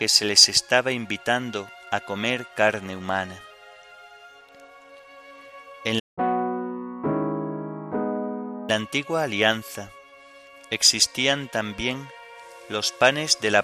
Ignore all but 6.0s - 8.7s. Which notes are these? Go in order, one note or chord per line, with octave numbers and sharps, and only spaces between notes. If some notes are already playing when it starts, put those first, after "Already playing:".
F#3 B3 F#4
D#3 G#3 C#4 E4
G#3 B3 D#4